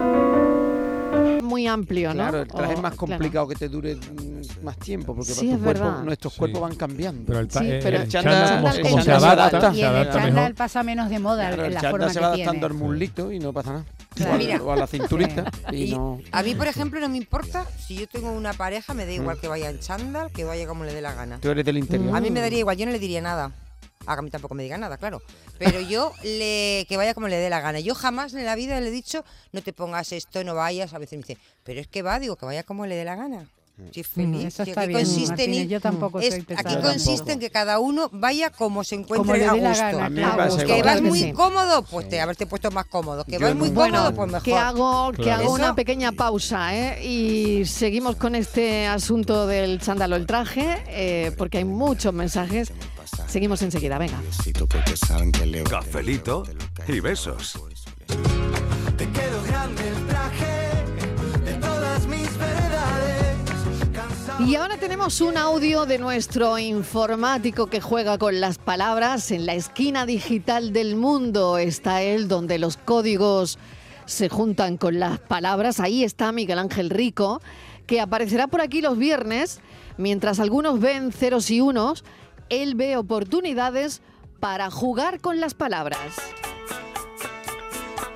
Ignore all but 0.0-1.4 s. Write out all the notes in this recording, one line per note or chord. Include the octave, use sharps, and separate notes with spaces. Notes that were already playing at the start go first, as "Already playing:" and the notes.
Already playing: B3 E4 F4
C#4
D4
D4